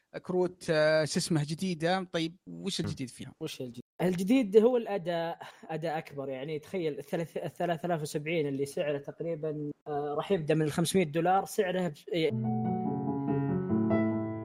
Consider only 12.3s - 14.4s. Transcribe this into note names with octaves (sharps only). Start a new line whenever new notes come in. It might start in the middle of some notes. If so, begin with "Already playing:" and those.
Already playing: B2 A3
A3 F#5
F#3 F#5
C#3
C#3
C#3
F#3
A2
A2 E5
A3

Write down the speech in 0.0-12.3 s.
كروت آه، شو اسمه جديدة. طيب وش الجديد فيها؟ وش الجديد؟ الجديد هو الأداء أداء أكبر. يعني تخيل ال 3070 اللي سعره تقريبا آه، راح يبدا من ال 500 دولار. سعره